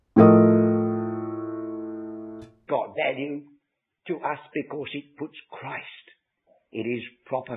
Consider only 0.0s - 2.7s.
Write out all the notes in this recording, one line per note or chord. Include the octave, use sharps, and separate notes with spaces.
A2 F3 A3 A#4 D#5 D#6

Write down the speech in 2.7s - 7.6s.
got value to us because it puts Christ in his proper